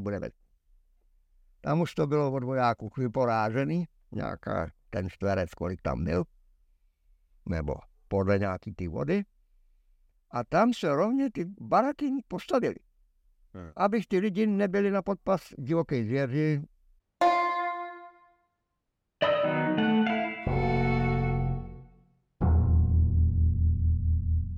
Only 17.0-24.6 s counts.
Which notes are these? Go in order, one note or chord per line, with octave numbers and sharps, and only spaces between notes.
F4
D5 D#5 B5 D#6 E6
D#3 F#3 B3 D#4
A3 F#5
E4 F5
F1 A#3 F#4 A4
D#1 E2 A#2 F#3